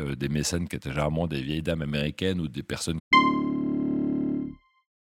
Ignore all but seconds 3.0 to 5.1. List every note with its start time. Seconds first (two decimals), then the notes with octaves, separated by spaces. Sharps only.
3.13 D1 C6